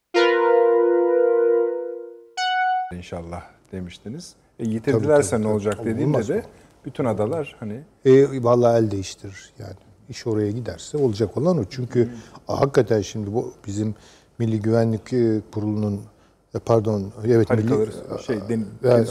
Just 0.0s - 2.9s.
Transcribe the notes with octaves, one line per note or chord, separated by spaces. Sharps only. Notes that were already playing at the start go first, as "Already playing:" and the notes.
F4 A#4 B4
F#5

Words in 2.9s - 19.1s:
inşallah demiştiniz. E, yitirdilerse tabii, ne tabii. olacak Tabii, dediğimde de mı? bütün adalar hani E, vallahi el değiştirir yani. iş oraya giderse olacak olan o. Çünkü hakikaten şimdi bu bizim Milli Güvenlik e, Kurulu'nun e, pardon evet Haritaları, milli, şey, yani deniz